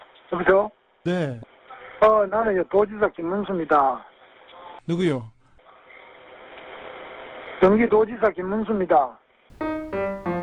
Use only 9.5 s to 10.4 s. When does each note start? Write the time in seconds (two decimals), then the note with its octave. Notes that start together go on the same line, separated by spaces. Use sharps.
9.61 D#4
9.93 G3
10.26 F3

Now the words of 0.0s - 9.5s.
여보세요? 네. 어, 나는 도지사 김문수입니다. 누구요? 경기도지사 김문수입니다.